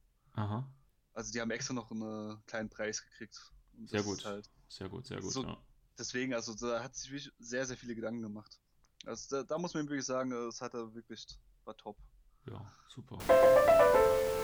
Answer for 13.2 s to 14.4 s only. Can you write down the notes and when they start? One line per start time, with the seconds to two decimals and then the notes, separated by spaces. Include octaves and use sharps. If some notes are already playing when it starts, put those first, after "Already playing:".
13.29 C5 E5
13.43 C5 E5
13.56 D5
13.68 E5
13.79 B4 D5
13.94 A4 C5